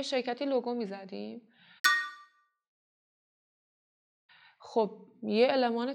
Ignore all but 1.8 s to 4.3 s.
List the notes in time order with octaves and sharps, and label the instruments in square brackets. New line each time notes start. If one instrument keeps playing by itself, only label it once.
[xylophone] D6 F#6 A#6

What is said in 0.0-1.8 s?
شرکتی لوگو می‌زدیم.